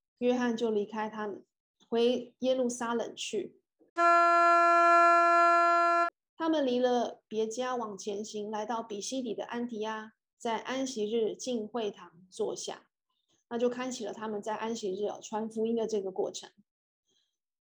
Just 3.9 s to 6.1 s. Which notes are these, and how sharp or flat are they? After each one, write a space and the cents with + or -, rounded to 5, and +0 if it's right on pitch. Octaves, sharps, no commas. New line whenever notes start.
F4 -35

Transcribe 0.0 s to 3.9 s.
约翰就离开他们，回耶路撒冷去。